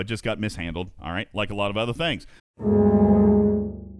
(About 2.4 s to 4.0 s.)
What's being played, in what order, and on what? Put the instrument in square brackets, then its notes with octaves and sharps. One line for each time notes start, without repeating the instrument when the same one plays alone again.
[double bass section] G1 D2 [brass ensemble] G#3